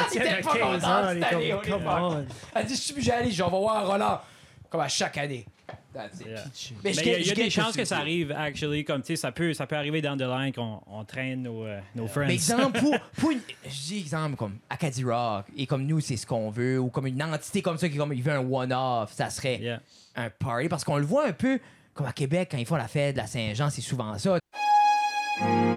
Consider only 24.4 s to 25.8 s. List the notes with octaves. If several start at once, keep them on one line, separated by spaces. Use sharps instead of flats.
G#5
G#2 F3 A#3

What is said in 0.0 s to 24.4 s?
il était pas 15 content ans, cette est année, comme, holy come fuck. on. Elle dit, je suis plus allé, j'en vais voir Roland. Comme à chaque année. Yeah. Mais je il y a, y je a des chances que ça arrive, actually. Comme, tu sais, ça peut, ça peut arriver down the line qu'on on traîne nos, euh, nos friends. Mais exemple, pour, pour une, je dis exemple comme Acadie Rock, et comme nous, c'est ce qu'on veut, ou comme une entité comme ça qui comme, il veut un one-off, ça serait Yeah. un party. Parce qu'on le voit un peu comme à Québec, quand ils font la fête de la Saint-Jean, c'est souvent ça.